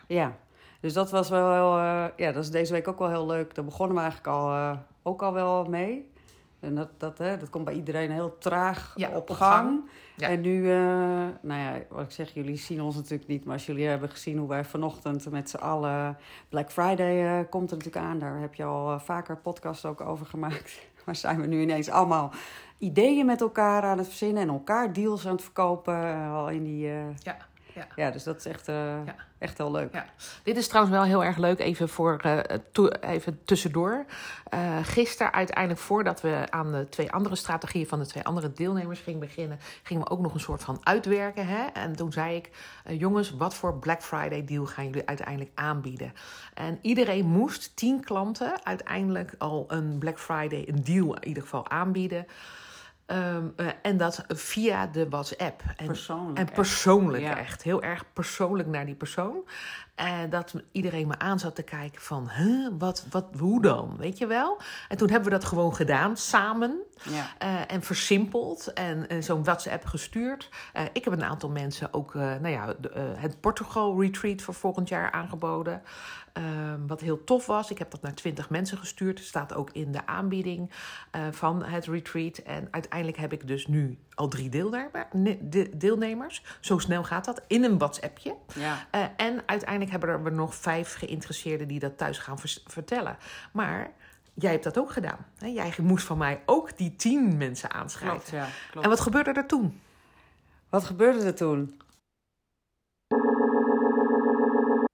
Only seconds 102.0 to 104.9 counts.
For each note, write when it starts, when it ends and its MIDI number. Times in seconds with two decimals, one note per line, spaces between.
103.11 104.86 58
103.11 104.86 59
103.11 104.86 61
103.11 104.86 68
103.11 104.86 69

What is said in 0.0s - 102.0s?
Ja, dus dat was wel heel, eh, ja, dat is deze week ook wel heel leuk. Daar begonnen we eigenlijk al, eh, ook al wel mee. En dat, dat, hè, dat komt bij iedereen heel traag Ja, op op gang. gang. Ja. En nu, eh, nou ja, wat ik zeg, jullie zien ons natuurlijk niet. Maar als jullie hebben gezien hoe wij vanochtend met z'n allen... Black Friday komt er natuurlijk aan. Daar heb je al vaker podcasts ook over gemaakt. Maar zijn we nu ineens allemaal ideeën met elkaar aan het verzinnen... en elkaar deals aan het verkopen al in die... Ja, ja. ja, dus dat is echt, eh, Ja. echt heel leuk. Ja. Dit is trouwens wel heel erg leuk, even, voor, eh, to- even tussendoor. Eh gisteren uiteindelijk, voordat we aan de twee andere strategieën van de twee andere deelnemers gingen beginnen, gingen we ook nog een soort van uitwerken. Hè? En toen zei ik, jongens, wat voor Black Friday deal gaan jullie uiteindelijk aanbieden? En iedereen moest, tien klanten, uiteindelijk al een Black Friday, een deal in ieder geval aanbieden. Ehm, eh, en dat via de WhatsApp. En, Persoonlijk En echt. persoonlijk echt. Heel erg persoonlijk naar die persoon. En dat iedereen me aan zat te kijken van, huh, wat, wat, hoe dan? Weet je wel? En toen hebben we dat gewoon gedaan, samen. Ja. eh, en versimpeld en eh, zo'n WhatsApp gestuurd. Ik heb een aantal mensen ook nou ja, de, het Portugal Retreat voor volgend jaar aangeboden. Ehm, wat heel tof was. Ik heb dat naar twintig mensen gestuurd. Staat ook in de aanbieding eh, van het retreat. En uiteindelijk heb ik dus nu al drie deelnemer- ne- de- deelnemers. Zo snel gaat dat. In een WhatsAppje. Ja. Eh, en uiteindelijk hebben er nog vijf geïnteresseerden die dat thuis gaan vertellen. Maar jij hebt dat ook gedaan. Hè? Jij moest van mij ook die tien mensen aanschrijven. Klopt, ja. Klopt. En wat gebeurde er toen? Wat gebeurde er toen?